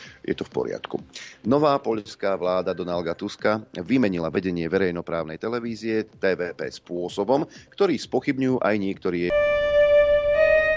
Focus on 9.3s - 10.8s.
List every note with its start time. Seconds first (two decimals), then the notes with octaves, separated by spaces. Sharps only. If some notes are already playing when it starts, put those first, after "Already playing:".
Already playing: D5
10.35 D#5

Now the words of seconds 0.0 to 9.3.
je to v poriadku. Nová poľská vláda Donalda Tuska vymenila vedenie verejnoprávnej televízie TVP spôsobom, ktorý spochybňujú aj niektorí